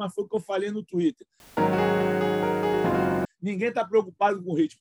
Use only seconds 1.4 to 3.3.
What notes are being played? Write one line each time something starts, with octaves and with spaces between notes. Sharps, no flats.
G#2 D#3 F#3 C#4 A#4
F#4
G#4
F#4
G#4
A#4
G#4
F#4
F#1 F#2 D#3 G#3 C4 F4
F#4